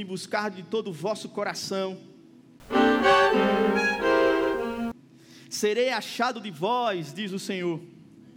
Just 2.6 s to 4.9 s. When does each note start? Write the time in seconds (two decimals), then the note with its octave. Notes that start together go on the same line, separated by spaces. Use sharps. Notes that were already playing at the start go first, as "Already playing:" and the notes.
2.73 A#3 C4 D4 G4 A4
3.02 G4 C#5 F#5 G5 A5
3.33 G3 G#3 C4 A4
3.73 A#4 G#5
4.02 E4 G4 G#4 A#4 C5
4.58 A#3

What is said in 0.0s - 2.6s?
buscar de todo o vosso coração.